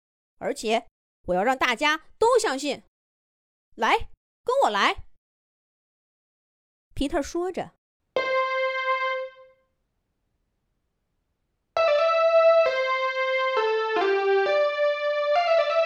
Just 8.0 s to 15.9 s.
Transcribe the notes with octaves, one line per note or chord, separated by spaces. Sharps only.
C5
E5
D5
E5
C5
A4
F4
G4
D5
F5
E5
D5
E5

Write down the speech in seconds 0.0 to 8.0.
而且我要让大家都相信。来，跟我来！皮特说着，